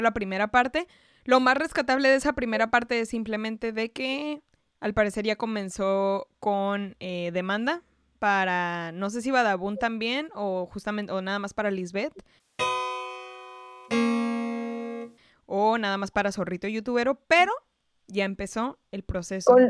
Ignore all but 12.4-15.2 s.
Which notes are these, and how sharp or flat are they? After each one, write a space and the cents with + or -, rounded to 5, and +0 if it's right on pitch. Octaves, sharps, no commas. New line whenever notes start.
F#4 +15 B4 +40 D#5 +0
A#3 +0 C#4 -30